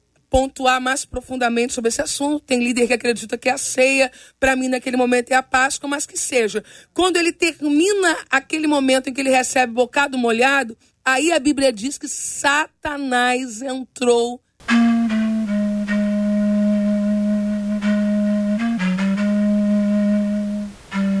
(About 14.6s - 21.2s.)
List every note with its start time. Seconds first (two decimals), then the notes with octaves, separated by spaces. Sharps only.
14.69 A#3
15.09 A3
15.47 G#3
15.87 G#3
17.81 G#3
18.59 A#3
18.79 F#3
18.98 G3
19.17 G#3
20.92 G3